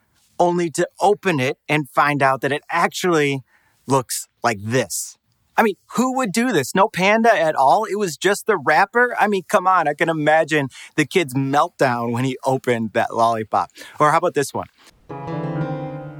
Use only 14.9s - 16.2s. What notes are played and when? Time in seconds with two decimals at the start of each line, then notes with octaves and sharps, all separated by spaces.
15.09 C#3 E3
15.27 D3 E3
15.43 C4
15.55 D#3
15.61 C4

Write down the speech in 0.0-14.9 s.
only to open it and find out that it actually looks like this. I mean, who would do this? No panda at all? It was just the wrapper? I mean, come on, I can imagine the kid's meltdown when he opened that lollipop. Or how about this one?